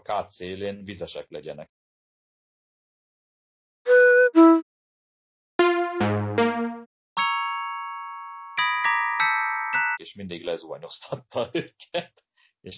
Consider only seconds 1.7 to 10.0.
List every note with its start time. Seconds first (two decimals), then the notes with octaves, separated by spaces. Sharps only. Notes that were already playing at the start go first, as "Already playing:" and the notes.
3.87 B4
4.35 E4
5.59 F4
6.00 G#2
6.38 A#3
7.17 A#5 C#6 E6 G#6 C#7 F7
8.58 B5 D#6 G#6 A#6 B6 D7
8.84 A#5 D6 G#6 A#6 B6
9.20 A5 E6 G6 B6 C#7
9.73 A#5 F#6 B6 E7